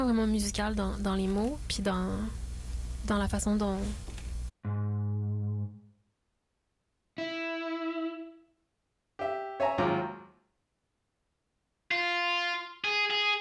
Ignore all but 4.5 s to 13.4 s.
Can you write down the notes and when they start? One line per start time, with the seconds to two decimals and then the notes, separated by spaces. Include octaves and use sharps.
4.65 G#2
7.18 E4
9.19 G4 E5
9.60 C#5 E5 G#5 A#5
9.78 D#2 G#2 F#3 F4 A#5 D6
11.91 F4
12.84 G#4
13.10 G#4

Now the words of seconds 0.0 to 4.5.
vraiment musical dans, les mots, puis dans, dans la façon dont,